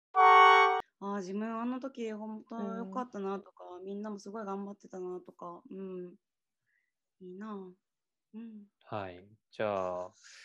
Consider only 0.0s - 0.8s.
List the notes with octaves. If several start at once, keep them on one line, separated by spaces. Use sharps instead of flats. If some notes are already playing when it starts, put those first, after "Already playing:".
G4 A4 F#5 A#5 C#6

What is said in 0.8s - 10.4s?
ああ自分あの時本当よかったなとか、うん、みんなもすごい頑張ってたなとかうん。いいなうん。はい。じゃあ